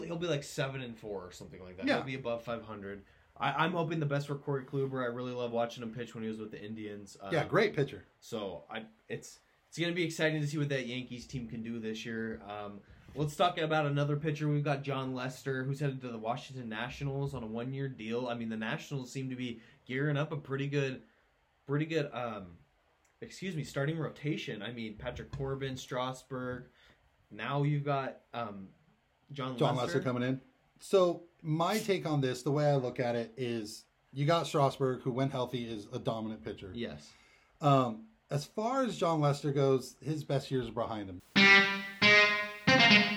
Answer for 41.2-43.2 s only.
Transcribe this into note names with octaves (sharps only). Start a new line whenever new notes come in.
G3
G#3
C4
A#3
G#3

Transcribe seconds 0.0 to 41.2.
be he'll be like seven and four or something like that. Yeah. He'll be above five hundred. I'm hoping the best for Corey Kluber. I really love watching him pitch when he was with the Indians. Uh, yeah, great pitcher. So I it's it's gonna be exciting to see what that Yankees team can do this year. Um, let's talk about another pitcher. We've got Jon Lester, who's headed to the Washington Nationals on a one year deal. I mean, the Nationals seem to be gearing up a pretty good, pretty good. Um, excuse me, starting rotation. I mean, Patrick Corbin, Strasburg. Now you've got um, Jon, Jon Lester. Lester coming in. So my take on this, the way I look at it is, you got Strasburg, who when healthy is a dominant pitcher. Yes. Um, as far as Jon Lester goes, his best years are behind him.